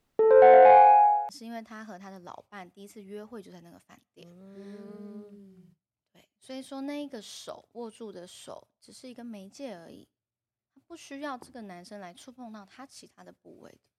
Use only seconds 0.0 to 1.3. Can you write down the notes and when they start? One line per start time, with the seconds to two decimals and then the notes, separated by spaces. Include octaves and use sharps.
0.19 A4
0.31 C5
0.42 F#5
0.54 F5
0.65 G#5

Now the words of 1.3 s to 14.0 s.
是因为她和她的老伴第一次约会就在那个饭店。嗯，对，所以说那一个手握住的手只是一个媒介而已，他不需要这个男生来触碰到他其他的部位的。